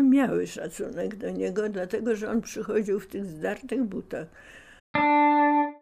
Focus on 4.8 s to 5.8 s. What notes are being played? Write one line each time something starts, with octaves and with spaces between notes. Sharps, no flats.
D4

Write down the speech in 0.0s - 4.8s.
miały szacunek do niego, dlatego że on przychodził w tych zdartych butach,